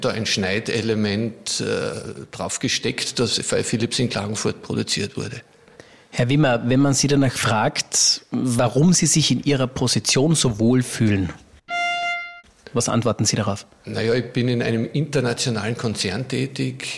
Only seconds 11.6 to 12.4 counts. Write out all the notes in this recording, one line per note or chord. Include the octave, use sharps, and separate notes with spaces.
F5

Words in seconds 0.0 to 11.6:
da ein Schneidelement äh, drauf gesteckt, das bei Philips in Klagenfurt produziert wurde. Herr Wimmer, wenn man Sie danach fragt, warum Sie sich in Ihrer Position so wohlfühlen,